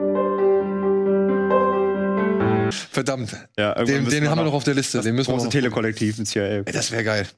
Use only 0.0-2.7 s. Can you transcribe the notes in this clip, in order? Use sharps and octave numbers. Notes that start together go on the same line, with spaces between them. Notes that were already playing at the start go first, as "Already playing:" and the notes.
Already playing: G3 D4
C5
G4
G3
G4
G3
C4
C5
G4
G3
A3
A2